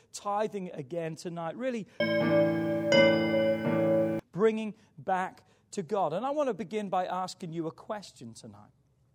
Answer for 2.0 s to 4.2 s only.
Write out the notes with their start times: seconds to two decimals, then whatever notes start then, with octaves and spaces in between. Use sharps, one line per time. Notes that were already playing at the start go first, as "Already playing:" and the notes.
Already playing: A2 E3 A#3 D5
2.20 A2 E3 A#3 D4
2.92 A2 E3 A#3 D4 C#5
3.64 A2 E3 A#3 D4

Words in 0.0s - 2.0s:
tithing again tonight, really